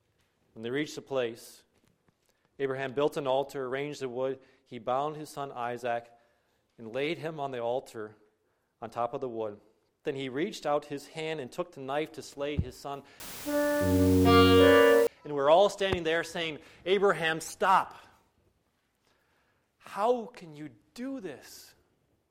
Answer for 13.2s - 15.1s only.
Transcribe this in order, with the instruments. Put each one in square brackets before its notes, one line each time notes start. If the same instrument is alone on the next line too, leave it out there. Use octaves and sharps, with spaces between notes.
[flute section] D4
[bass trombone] F#2
[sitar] A#3 [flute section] F5
[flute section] C#4 B4 D5